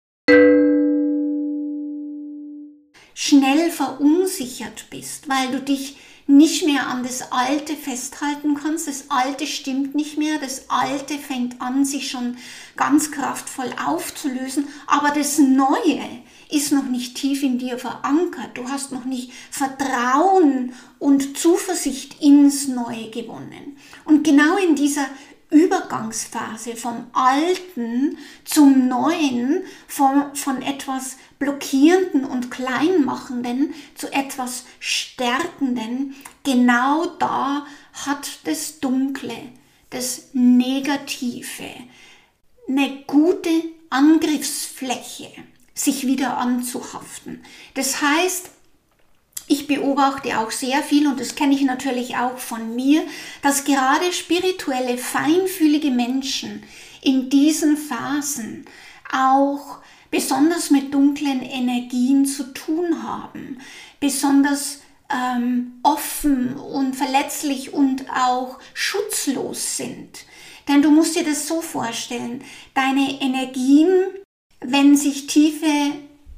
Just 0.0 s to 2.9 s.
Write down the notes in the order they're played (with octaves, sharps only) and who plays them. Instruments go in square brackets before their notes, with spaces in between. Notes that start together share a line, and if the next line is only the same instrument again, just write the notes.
[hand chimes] D4 [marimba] B4 G6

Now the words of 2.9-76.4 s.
schnell verunsichert bist, weil du dich nicht mehr an das Alte festhalten kannst. Das Alte stimmt nicht mehr. Das Alte fängt an, sich schon ganz kraftvoll aufzulösen. Aber das Neue ist noch nicht tief in dir verankert. Du hast noch nicht Vertrauen und Zuversicht ins Neue gewonnen. Und genau in dieser Übergangsphase vom Alten zum Neuen, von, von etwas Blockierenden und Kleinmachenden zu etwas Stärkenden, genau da hat das Dunkle, das Negative, eine gute Angriffsfläche, sich wieder anzuhaften. Das heißt, ich beobachte auch sehr viel, und das kenne ich natürlich auch von mir, dass gerade spirituelle, feinfühlige Menschen in diesen Phasen auch besonders mit dunklen Energien zu tun haben, besonders ähm, offen und verletzlich und auch schutzlos sind. Denn du musst dir das so vorstellen, deine Energien, wenn sich tiefe,